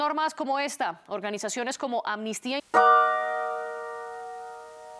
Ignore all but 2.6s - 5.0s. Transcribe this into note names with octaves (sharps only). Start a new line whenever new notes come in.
A#4 D#5 F#5 D6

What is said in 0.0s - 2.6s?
normas como esta, organizaciones como Amnistía